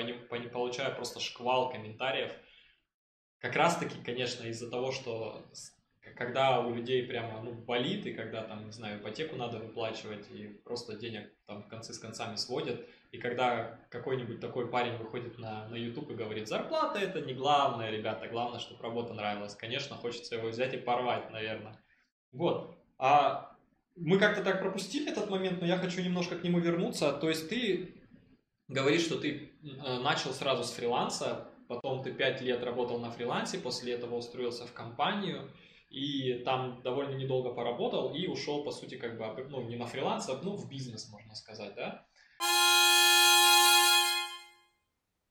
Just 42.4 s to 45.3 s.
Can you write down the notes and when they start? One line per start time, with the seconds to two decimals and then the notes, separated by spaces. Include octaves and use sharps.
42.41 F4 G#5 C6